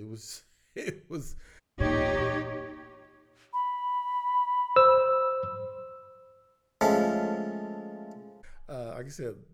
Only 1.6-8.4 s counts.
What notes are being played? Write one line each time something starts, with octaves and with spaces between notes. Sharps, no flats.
E2 A#2 D#4 G4 C#5
B5
C5 E6
F3 G#3 A3 C#4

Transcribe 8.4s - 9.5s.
uh, like i said